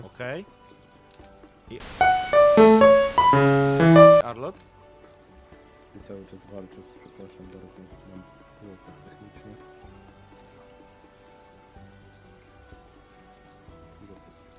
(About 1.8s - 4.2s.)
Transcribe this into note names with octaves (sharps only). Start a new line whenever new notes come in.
F#5
D5
A3
C#5
B5
C#3
E3
D5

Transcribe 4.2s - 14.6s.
Arlot? I cały czas walczę z, przepraszam, zaraz mam kłopot techniczny. Zapis.